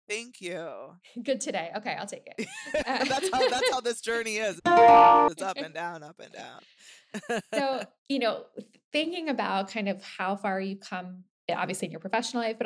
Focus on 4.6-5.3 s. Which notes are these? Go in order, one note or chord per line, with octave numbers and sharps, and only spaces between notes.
F4
A#4
D4